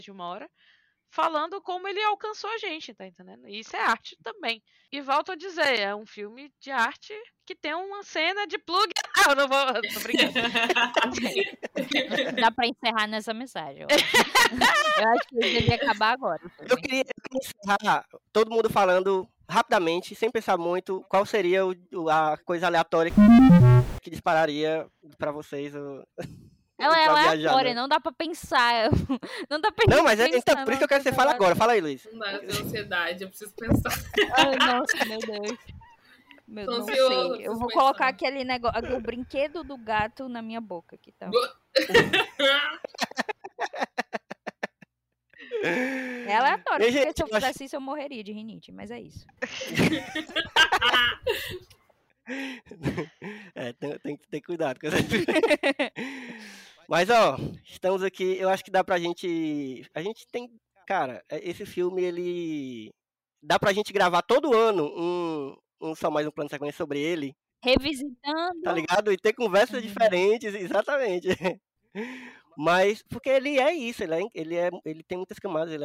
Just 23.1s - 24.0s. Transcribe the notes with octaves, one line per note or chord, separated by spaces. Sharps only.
G#3
A#3
C4
F3
B2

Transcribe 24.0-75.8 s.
que dispararia pra vocês. o- Ela é aleatória, né? não dá pra pensar. Não dá pra Não, mas é, pensar então, por isso que eu quero que você fale agora. Fala aí, Luiz. Não dá, eu tenho ansiedade, eu preciso pensar. Ai, nossa, meu Deus. Meu, Tô não ansiosa, sei. Eu vou pensar. colocar aquele negócio, o brinquedo do gato na minha boca aqui, tá? É aleatório, porque gente, se eu fizesse isso eu morreria de rinite, mas é isso. É, tem, tem que ter cuidado com essa... Mas, ó, estamos aqui. Eu acho que dá pra gente. A gente tem. Cara, é- esse filme, ele. Dá pra gente gravar todo ano um, um só mais um plano de sequência sobre ele, Revisitando. tá ligado? E ter conversas Uhum. diferentes, exatamente. Mas, porque ele é isso, ele, é, ele, é, ele tem muitas camadas, ele